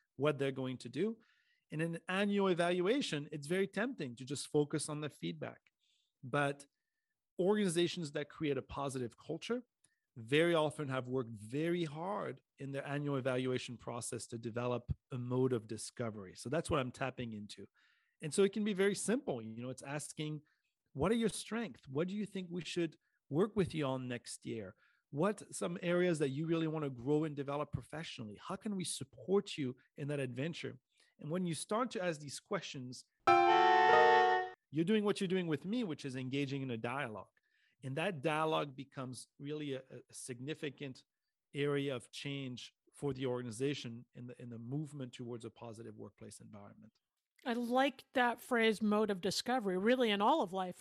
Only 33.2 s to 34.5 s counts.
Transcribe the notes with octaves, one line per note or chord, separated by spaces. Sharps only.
F4 G5 E6
F#4 A4
A#4 D#5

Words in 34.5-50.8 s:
you're doing what you're doing with me which is engaging in a dialogue and that dialogue becomes really a, a significant area of change for the organization in the in the movement towards a positive workplace environment I like that phrase mode of discovery, really in all of life.